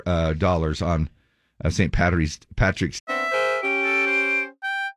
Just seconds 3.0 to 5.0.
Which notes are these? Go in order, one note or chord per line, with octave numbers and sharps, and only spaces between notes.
B3 C4 D4 E5
G#4 A#4 C5
C#4 G4 D7
A4
C5
G5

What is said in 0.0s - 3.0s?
uh, dollars on uh, St. Patrick's Patrick's